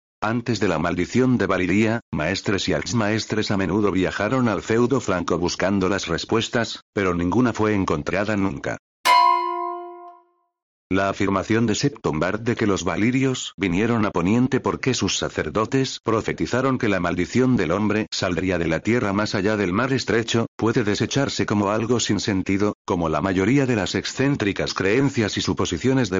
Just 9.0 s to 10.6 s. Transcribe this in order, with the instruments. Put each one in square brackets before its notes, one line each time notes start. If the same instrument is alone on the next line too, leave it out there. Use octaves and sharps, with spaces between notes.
[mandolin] F4 B5 C6